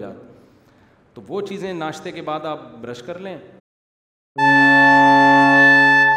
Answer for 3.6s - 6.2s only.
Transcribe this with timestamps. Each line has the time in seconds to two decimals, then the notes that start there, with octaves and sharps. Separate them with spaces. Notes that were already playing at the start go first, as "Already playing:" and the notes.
4.38 C#3 A5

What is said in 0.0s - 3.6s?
جات تو وہ چیزیں ناشتے کے بعد آپ برش کر لیں